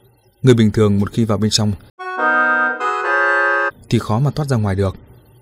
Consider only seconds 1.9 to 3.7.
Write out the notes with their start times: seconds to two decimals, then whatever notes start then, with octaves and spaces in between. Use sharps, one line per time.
1.99 F#4 C#6
2.17 B3 D#4 A#4 C5
2.80 F#4 G#4 B4 C6 D#6 E6
3.04 F4 G#4 C5 C#5 A5 B5